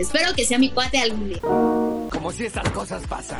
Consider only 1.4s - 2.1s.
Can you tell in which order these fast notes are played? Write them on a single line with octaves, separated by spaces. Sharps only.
A#4 D#4 F#4 A#3